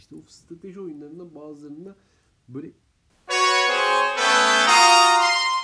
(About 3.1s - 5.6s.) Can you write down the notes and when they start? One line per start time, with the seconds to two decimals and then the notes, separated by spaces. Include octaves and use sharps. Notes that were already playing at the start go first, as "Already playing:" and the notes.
3.29 F#4 B4 C#5
3.67 C4 G#4 C5 C#5
4.17 A3 B3 C#4 A4 B4 G5
4.67 F4 F#4 F5 A#5 D#6
5.20 C6